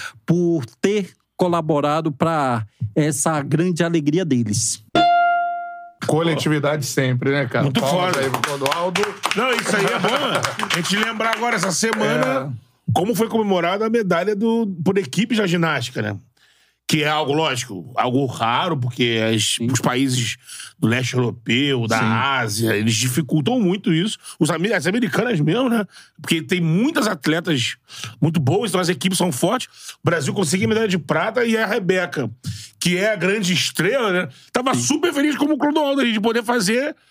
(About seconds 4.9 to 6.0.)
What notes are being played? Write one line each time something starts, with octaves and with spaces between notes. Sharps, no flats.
F5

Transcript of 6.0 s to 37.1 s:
Coletividade sempre, né, cara? Muito Palmas foda. aí pro Clodoaldo. Não, isso aí é bom. A gente lembrar agora, essa semana, como foi comemorada a medalha do, por equipes da ginástica, né? Que é algo, lógico, algo raro, porque as- os países do leste europeu, da Ásia, eles dificultam muito isso. Os, as americanas mesmo, né? Porque tem muitas atletas muito boas, então as equipes são fortes. O Brasil conseguiu medalha de prata e a Rebeca, que é a grande estrela, né? Tava super feliz como o Clodoaldo de poder fazer,